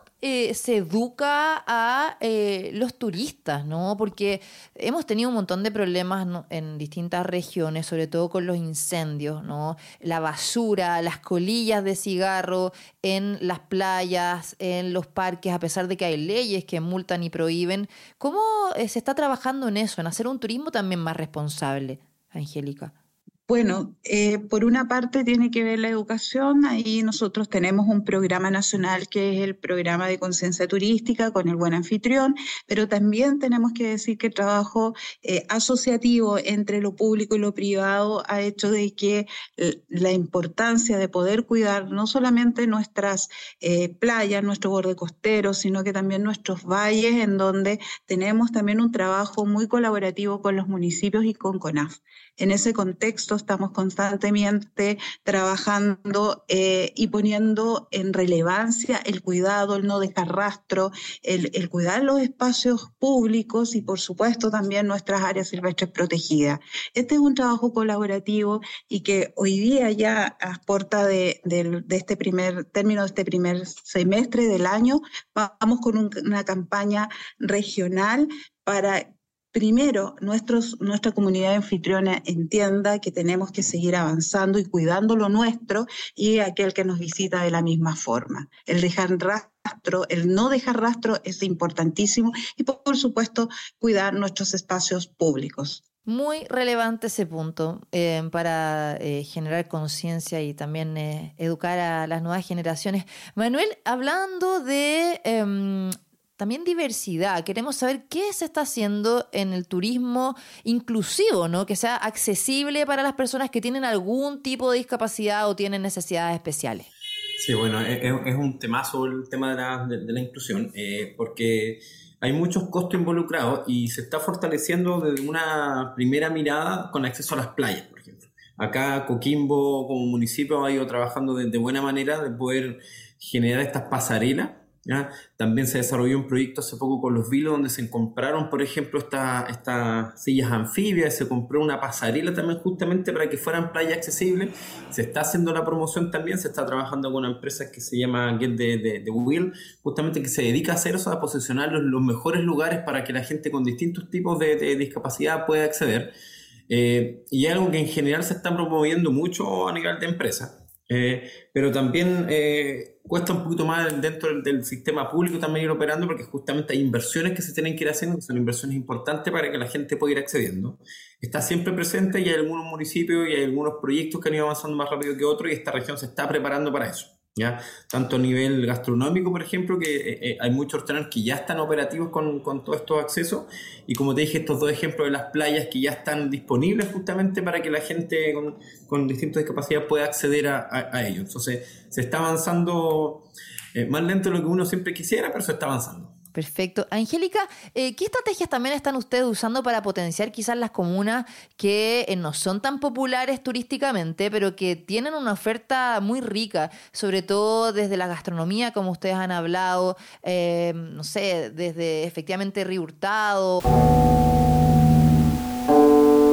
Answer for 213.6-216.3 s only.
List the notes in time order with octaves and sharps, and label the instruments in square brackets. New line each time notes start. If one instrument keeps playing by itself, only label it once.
[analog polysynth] G1 D#2 [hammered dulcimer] B2
[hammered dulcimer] D3